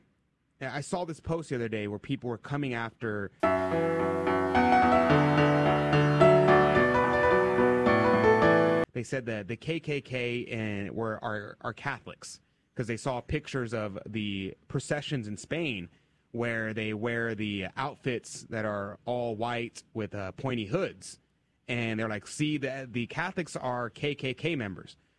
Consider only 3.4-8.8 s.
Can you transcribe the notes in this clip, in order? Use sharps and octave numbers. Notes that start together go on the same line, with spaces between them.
F#2 E5
E3
F#2
F#2
E2 F#5
F#5
E2
E5
D3
D3
D2
D3
F#3 E5
D2 D5
B2 D5
B4
E2
D5
B4
F#3 D5
B2 B4
A2 D5
B4
A2
A4
E3 D5